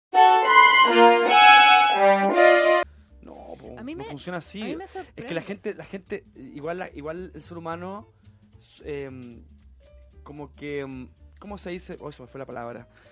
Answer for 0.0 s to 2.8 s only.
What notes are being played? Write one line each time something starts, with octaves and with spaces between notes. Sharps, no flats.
F#4 A4
B5 C6 F#6
A#3 F4
F#5 G#5 E6
G3
F4 D5 D#5